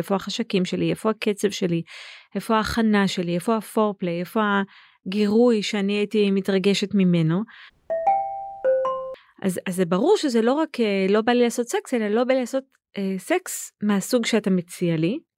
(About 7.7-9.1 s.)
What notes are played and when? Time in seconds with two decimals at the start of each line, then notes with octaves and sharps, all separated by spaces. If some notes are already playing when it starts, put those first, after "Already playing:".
7.90 E5
8.07 G5
8.65 C5
8.85 C6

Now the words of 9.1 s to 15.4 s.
אז, אז זה ברור שזה לא רק uh, לא בא לי לעשות סקס אלא לא בא לי לעשות uh, סקס מהסוג שאתה מציע לי